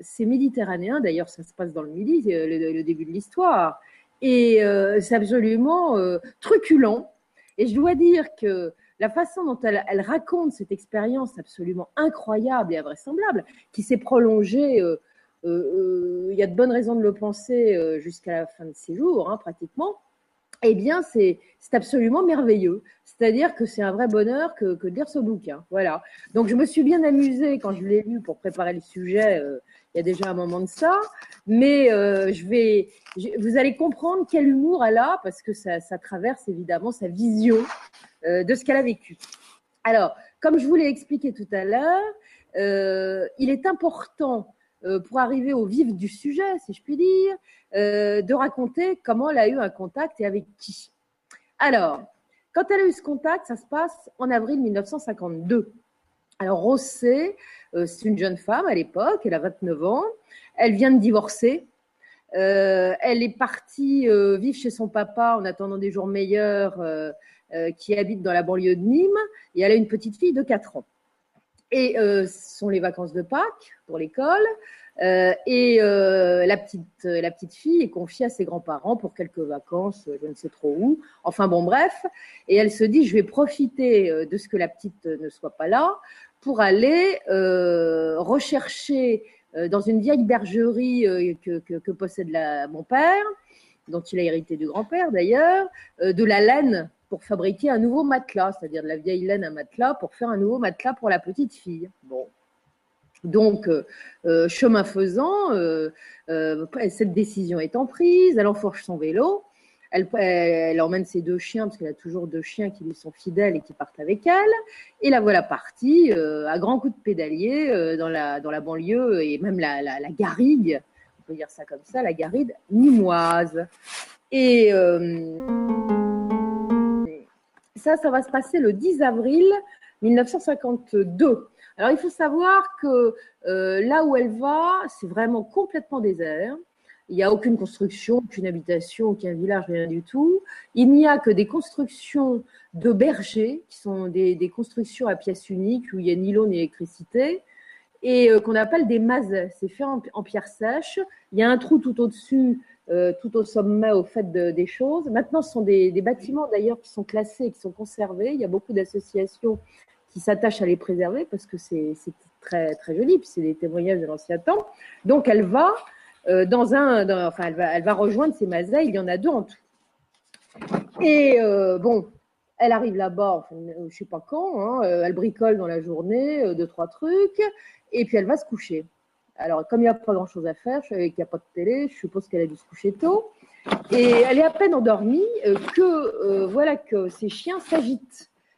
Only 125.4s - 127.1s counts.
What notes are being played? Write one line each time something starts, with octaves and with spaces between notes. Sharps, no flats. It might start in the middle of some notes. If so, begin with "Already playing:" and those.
Already playing: C4
A#3
A3
G#3
A3
A#3